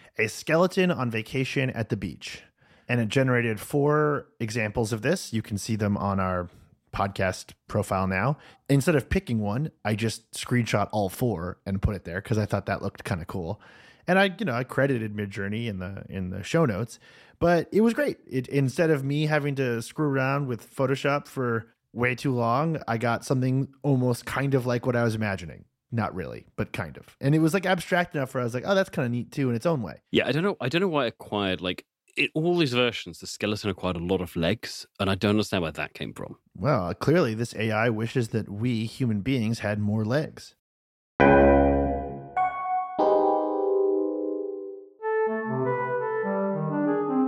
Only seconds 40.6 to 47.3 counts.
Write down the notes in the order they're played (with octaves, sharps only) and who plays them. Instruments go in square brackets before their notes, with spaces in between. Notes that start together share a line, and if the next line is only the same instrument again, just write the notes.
[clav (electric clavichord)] C#2 B4 G5
[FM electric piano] F#5 C#6
D#4 G4 G#4 B4 C5
[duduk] A4
A3
C3
B4
A4
G3
D#3
D4
G#4
C4